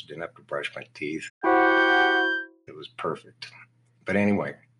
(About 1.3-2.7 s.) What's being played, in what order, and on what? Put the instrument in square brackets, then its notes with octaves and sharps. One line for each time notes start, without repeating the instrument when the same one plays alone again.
[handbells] E4 F#4 C5 [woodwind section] G4 F#5 [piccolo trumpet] G6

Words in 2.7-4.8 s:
It was perfect. But anyway.